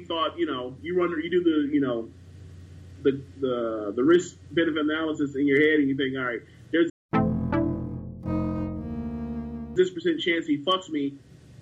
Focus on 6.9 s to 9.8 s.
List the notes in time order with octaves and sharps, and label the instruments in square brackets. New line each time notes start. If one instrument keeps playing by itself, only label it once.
[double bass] F1 B2 [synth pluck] E3 A3 C4
[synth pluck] D4 E4
[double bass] F1 D#4
D2 A#3